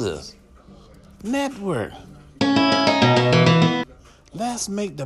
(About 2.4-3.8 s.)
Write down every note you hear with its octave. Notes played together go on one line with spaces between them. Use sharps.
C#4
E4
C#4
D#4
B2
B2
E3
E3
B3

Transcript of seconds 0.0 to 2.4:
this. Network.